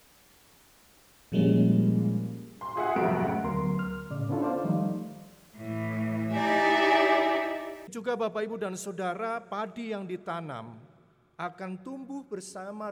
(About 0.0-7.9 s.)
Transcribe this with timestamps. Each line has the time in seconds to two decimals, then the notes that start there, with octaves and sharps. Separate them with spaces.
1.32 A#2 F3 G3 G#3 A#3 C#4
2.61 C6
2.76 F4 G#4 E5 F#5
2.96 F1 F2 F#3 A3 E5 D7
3.15 C#2 F#5
3.44 D2 F#3 B3 A#4 C6
3.79 F6
4.10 A2 C#3 D5
4.29 B3 C#4 D4 E4 F4 A4
4.42 C5 D5 F5
4.64 D#3 F3 G3 A3 D#4
5.56 A2 E3
6.32 D#4 E4 G4 D5 E5 G#5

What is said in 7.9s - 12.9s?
juga Bapak Ibu dan Saudara, padi yang ditanam akan tumbuh bersama